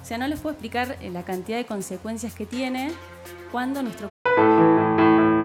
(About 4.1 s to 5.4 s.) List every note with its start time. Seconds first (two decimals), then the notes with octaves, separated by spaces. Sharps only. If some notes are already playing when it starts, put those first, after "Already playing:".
4.25 B4
4.37 A2 A4
4.58 E3
4.77 A2
4.98 A2
5.18 A2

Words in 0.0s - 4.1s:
sea, no les puedo explicar la cantidad de consecuencias que tiene cuando a nuestro